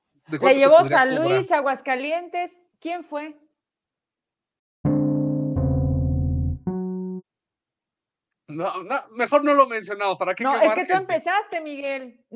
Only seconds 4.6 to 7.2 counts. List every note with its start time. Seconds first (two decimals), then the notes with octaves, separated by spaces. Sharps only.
4.85 D3 G#3 C4 D4
5.56 E1 C#3 B3 C4
6.67 F#3